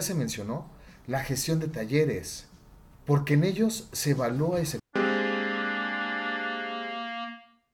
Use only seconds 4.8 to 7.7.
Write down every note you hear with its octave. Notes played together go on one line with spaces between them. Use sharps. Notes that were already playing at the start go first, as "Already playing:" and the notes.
G#3 A#3 C4 D4 G4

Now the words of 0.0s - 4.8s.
se mencionó, la gestión de talleres, porque en ellos se evalúa y se